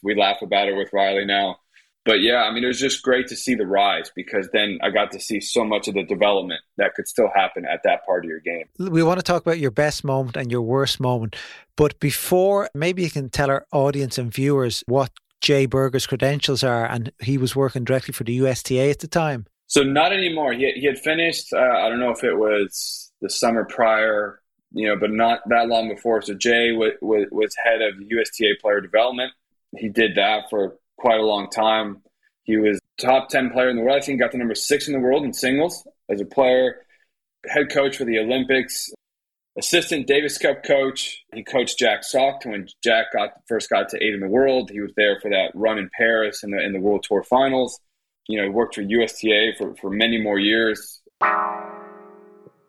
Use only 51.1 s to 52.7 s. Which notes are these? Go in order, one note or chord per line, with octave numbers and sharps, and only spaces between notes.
F#3 G#3 E4 F#4 D5 D#5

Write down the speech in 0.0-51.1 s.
We laugh about it with Reilly now but yeah, I mean, it was just great to see the rise because then I got to see so much of the development that could still happen at that part of your game. We want to talk about your best moment and your worst moment. But before, maybe you can tell our audience and viewers what Jay Berger's credentials are. And he was working directly for the USTA at the time. So, not anymore. He, he had finished, uh, I don't know if it was the summer prior, you know, but not that long before. So, Jay w- w- was head of USTA player development. He did that for quite a long time. He was top 10 player in the world. I think got the number six in the world in singles as a player, head coach for the Olympics, assistant Davis Cup coach. He coached Jack Sock when Jack got first got to eight in the world. He was there for that run in Paris in the in the World Tour Finals. You know, he worked for USTA for, for many more years.